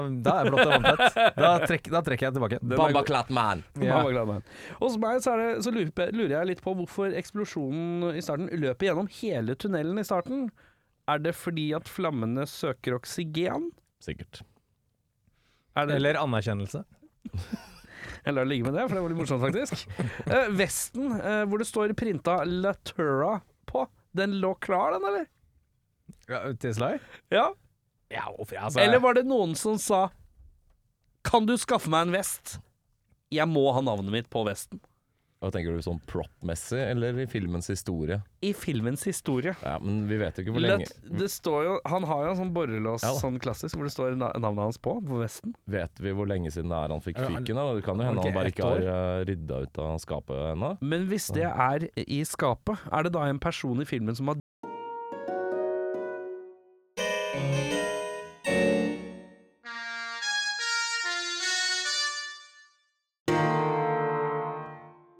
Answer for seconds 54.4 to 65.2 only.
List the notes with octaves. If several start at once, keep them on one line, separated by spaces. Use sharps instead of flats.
A#4
C#5
F#4
D#5
B4
G#4 B4 C5 D5 D#5
C#3 F3
D4 G#4 C5
G#4 B4 D#5 F5
D2 A#2 F#3 C#4 A5 A#5
A#3
G#5
A#4
F4
F#4
D5
D3 D#3 A#3 F4